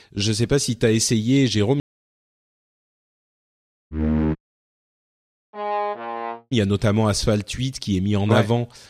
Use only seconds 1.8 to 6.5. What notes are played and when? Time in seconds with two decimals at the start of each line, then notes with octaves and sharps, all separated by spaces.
3.91 D#2
5.55 G#3
5.95 A#2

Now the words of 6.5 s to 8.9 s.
Il y a notamment Asphalt 8 qui est mis en ouais. avant